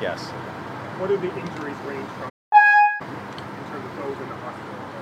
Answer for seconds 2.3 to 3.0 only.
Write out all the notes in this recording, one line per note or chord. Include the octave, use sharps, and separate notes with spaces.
G#5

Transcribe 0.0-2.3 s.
Yes. What do the injuries range from?